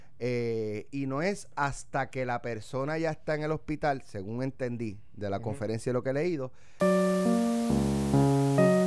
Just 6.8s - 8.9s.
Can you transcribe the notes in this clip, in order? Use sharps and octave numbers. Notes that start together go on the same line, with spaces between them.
F#3 D5
A#3
C#2
C#3
F#3 D#5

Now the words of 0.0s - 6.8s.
eh, y no es hasta que la persona ya está en el hospital, según entendí de la conferencia y lo que he leído,